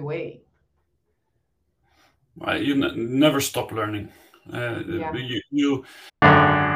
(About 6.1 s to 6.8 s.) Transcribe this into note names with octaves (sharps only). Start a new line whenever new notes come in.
G#1 F#2 D3